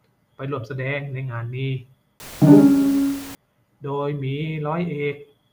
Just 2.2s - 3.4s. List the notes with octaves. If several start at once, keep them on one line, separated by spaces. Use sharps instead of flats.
D#3
D4
G#3
C#4